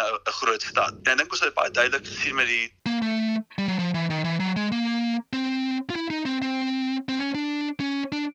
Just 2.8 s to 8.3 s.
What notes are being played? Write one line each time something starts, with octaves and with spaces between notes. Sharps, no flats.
A#3
A3
G3
F#3
F3
E3
D#3
E3
F#3
G#3
A#3
C4
F4
E4
D#4
C4
C4
C4
C#4
D4
C#4
D4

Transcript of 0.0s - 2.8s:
'n groot stad. En ek dink ons het baie duidelik gesien met die